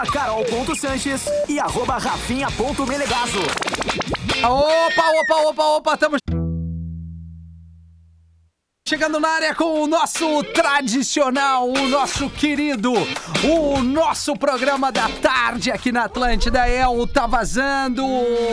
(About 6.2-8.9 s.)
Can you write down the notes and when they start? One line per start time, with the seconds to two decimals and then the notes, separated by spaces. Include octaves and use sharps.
6.28 E2 E3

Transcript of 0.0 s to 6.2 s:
carol.sanches e arroba rafinha.melegazo. Opa, opa, opa, opa, estamos